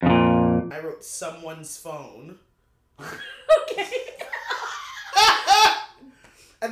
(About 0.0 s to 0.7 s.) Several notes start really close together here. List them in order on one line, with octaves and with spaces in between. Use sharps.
F2 C#3 A#2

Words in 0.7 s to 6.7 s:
I wrote someone's phone. okay. And